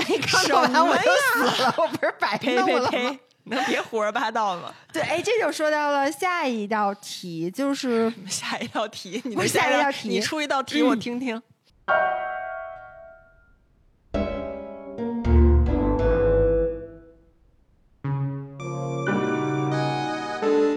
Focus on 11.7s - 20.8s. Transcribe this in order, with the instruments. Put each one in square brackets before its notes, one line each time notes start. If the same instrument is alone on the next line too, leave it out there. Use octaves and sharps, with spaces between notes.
[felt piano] D#5 E5 F#5 C#6 F6 G6
[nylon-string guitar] G3 C#4 E5 [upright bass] G#3
[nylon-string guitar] A#3
[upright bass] D2 [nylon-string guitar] A#2
[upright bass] G1 [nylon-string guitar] B3 D4 E4
[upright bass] G#1 [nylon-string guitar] E3
[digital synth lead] C#3
[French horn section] F3 A#3 C#5 [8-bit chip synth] D6
[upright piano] A#2 G3 F#6 [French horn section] D#4 F#4
[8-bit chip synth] D#5 F#5 G#5
[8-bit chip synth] G#3 D4 [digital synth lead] A4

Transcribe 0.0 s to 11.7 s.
刚什弄完我么就死了，我不是白弄了吗？能别胡说八道吗？对，哎，这就说到了下一道题，就是 下一道题，你不是的下一道题你出一道题我听听。